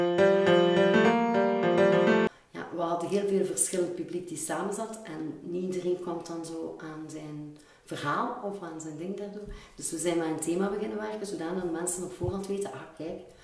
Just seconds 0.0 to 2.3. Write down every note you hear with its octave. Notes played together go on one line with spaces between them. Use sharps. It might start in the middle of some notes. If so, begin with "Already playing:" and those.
Already playing: F3
G3
F3
G3
A3
A#3
G3
F3
G3
F3
A3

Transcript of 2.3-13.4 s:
Ja, we hadden heel veel verschillend publiek die samen zat en niet iedereen kwam dan zo aan zijn verhaal of aan zijn ding daardoor. Dus we zijn met een thema beginnen werken, zodat mensen op voorhand weten, ah kijk,